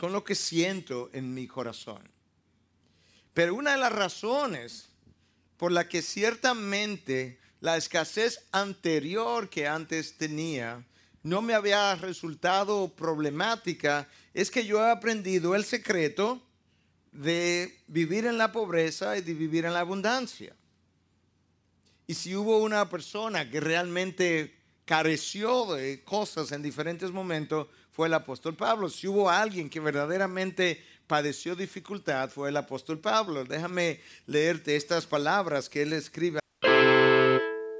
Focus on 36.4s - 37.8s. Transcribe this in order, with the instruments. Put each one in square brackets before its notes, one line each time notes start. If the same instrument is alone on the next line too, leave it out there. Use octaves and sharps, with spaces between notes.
[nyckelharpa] E4 A4 [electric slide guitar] G4 C5